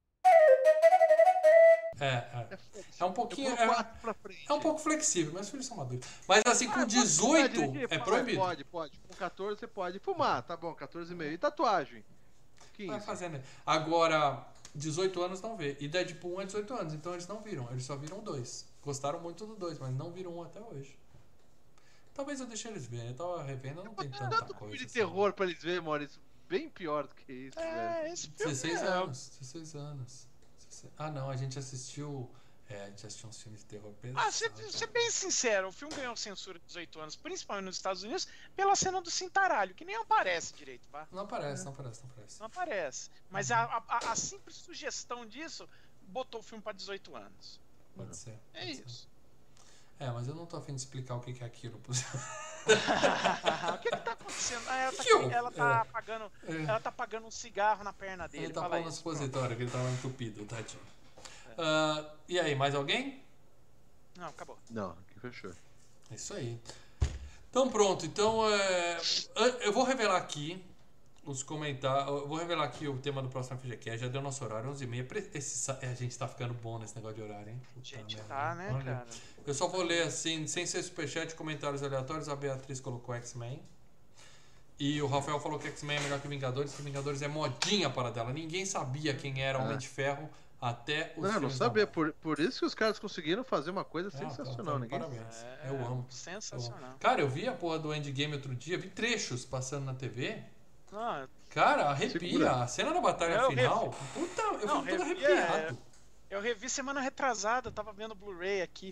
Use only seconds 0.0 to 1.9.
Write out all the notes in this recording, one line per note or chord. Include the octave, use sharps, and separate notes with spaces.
F#5
E5
D#5
C5
D#5
E5
F#5
E5
D#5
E5
F#5
D#5
E5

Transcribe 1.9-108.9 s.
É, é. foda-se. É um pouquinho. É, é um pouco flexível. Meus filhos são maduros. Mas assim, com Ah, 18 pode, é proibido. Pode, pode. Com 14 você pode fumar, tá bom, 14,5. E tatuagem? 15. Vai fazendo. Agora, 18 anos não vê. E Deadpool 1 é 18 anos, então eles não viram. Eles só viram dois. Gostaram muito do dois, mas não viram um até hoje. Talvez eu deixe eles verem. Eu tava revendo, não tem tanta Tanto coisa. filme de assim. terror pra eles verem, Maurício. Bem pior do que isso, velho. É, esse filme 16 é- anos. 16 anos. 16 Ah, não, a gente assistiu É, a gente assistiu uns filmes de terror Ah, pesados. ser, ser bem sincero, o filme ganhou censura de 18 anos, principalmente nos Estados Unidos, pela cena do cintaralho, que nem aparece direito, tá? Não aparece, não aparece, não aparece. Não aparece. Mas a, a- a simples sugestão disso botou o filme pra 18 anos. Pode ser. É pode ser. É, mas eu não tô afim de explicar o que que é aquilo. o que que tá acontecendo? Ah, ela tá, Que eu- ela tá é. apagando. É. Ela tá apagando um cigarro na perna dele. Ele tá falando no supositório, que ele tava entupido, tadinho. Ah, e aí, mais alguém? Não, acabou. Não, aqui fechou. É isso aí. Então pronto, então é, eu vou revelar aqui os comentários. Eu vou revelar aqui o tema do próximo FGCast. Já deu nosso horário, 11h30. Pre- Esse, a gente tá ficando bom nesse negócio de horário, hein? Puta Gente, merda. tá, né, Olha. cara? Eu só vou ler assim, sem ser superchat, comentários aleatórios. A Beatriz colocou X-Men. E o Rafael falou que X-Men é melhor que Vingadores, que Vingadores é modinha para dela. Ninguém sabia quem era Homem Ah. de Ferro até os Não, não sabia. Por, por isso que os caras conseguiram fazer uma coisa Ah, tá, sensacional. tá, Ninguém Parabéns. É, eu amo. Eu amo. Sensacional. Cara, eu vi a porra do Endgame outro dia, vi trechos passando na TV. Não, Cara, arrepia. Segura. A cena da batalha Eu final. Puta, eu Não, fico todo é. arrepiado. eu revi semana retrasada, eu tava vendo o Blu-ray aqui.